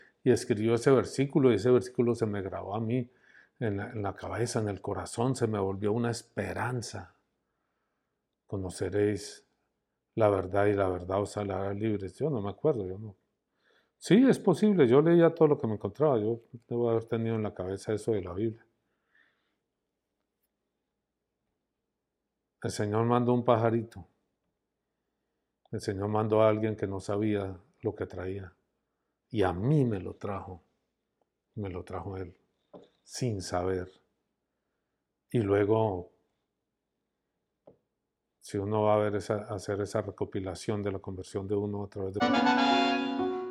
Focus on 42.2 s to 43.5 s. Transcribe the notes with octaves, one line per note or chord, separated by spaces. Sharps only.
B3 D5 F#5
C#4
B3 F5 G#5
F#5 A5
F5 G#5
F#4
F#4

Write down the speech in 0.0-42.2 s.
y escribió ese versículo y ese versículo se me grabó a mí en la, cabeza, en el corazón, se me volvió una esperanza. Conoceréis la verdad y la verdad os hará libres. Yo no me acuerdo, yo no. Sí, es posible, yo leía todo lo que me encontraba, yo debo haber tenido en la cabeza eso de la Biblia. El Señor mandó un pajarito. El Señor mandó a alguien que no sabía lo que traía. Y a mí me lo trajo. Me lo trajo Él, sin saber. Y luego si uno va a hacer esa recopilación de la conversión de uno a través de